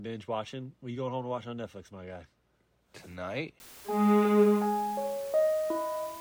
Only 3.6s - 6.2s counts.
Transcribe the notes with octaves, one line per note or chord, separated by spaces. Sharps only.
G#3 G#5
G#4
G#5
C#5
D#5
E4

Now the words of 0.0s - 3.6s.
binge watching. What you going home to watch on Netflix, my guy? tonight.